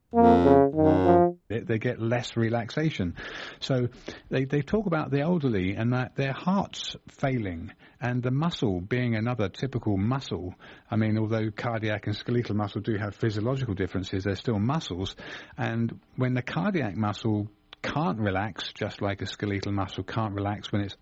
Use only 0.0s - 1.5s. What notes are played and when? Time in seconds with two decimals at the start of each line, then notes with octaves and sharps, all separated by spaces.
0.14 F2 A#3
0.44 C#3
0.74 F#2 D#3
1.04 F3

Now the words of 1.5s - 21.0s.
it, they get less relaxation. So they they talk about the elderly and that their hearts failing and the muscle being another typical muscle. I mean, although cardiac and skeletal muscle do have physiological differences, they're still muscles, and when the cardiac muscle can't relax, just like a skeletal muscle can't relax when it's